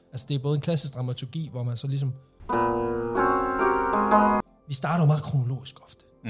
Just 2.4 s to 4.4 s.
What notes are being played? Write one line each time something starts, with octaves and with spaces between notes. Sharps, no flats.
A#2 B3
C4 C#4 F#4
F#4 G4 A#4
G#3
G#3 B3 D#5